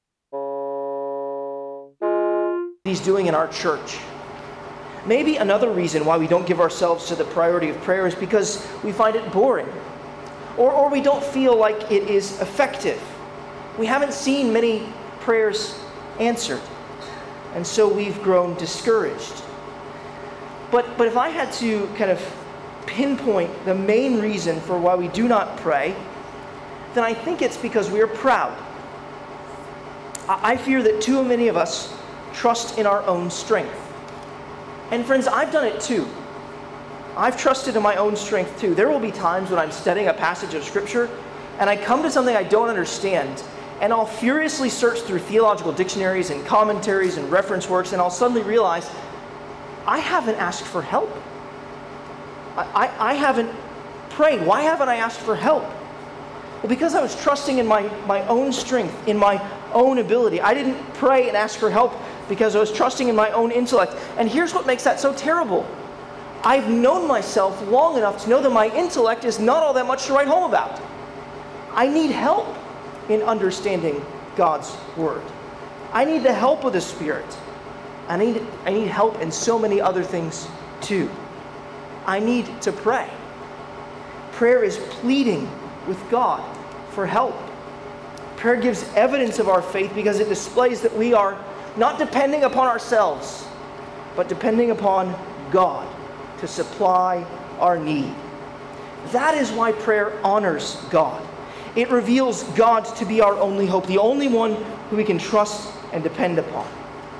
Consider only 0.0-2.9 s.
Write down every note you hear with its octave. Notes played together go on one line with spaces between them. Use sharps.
C#3
G#3 F4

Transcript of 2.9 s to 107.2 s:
He's doing in our church. Maybe another reason why we don't give ourselves to the priority of prayer is because we find it boring or, or we don't feel like it is effective. We haven't seen many prayers answered, and so we've grown discouraged. But, but if I had to kind of pinpoint the main reason for why we do not pray, then I think it's because we are proud. I fear that too many of us trust in our own strength. And friends, I've done it too. I've trusted in my own strength too. There will be times when I'm studying a passage of Scripture and I come to something I don't understand, and I'll furiously search through theological dictionaries and commentaries and reference works, and I'll suddenly realize I haven't asked for help. I, I, I haven't prayed. Why haven't I asked for help? Well, because I was trusting in my, my own strength, in my own ability. I didn't pray and ask for help because I was trusting in my own intellect. And here's what makes that so terrible I've known myself long enough to know that my intellect is not all that much to write home about. I need help in understanding God's Word. I need the help of the Spirit. I need, I need help in so many other things too. I need to pray. Prayer is pleading with God for help. Prayer gives evidence of our faith because it displays that we are not depending upon ourselves, but depending upon God to supply our need. That is why prayer honors God. It reveals God to be our only hope, the only one who we can trust and depend upon.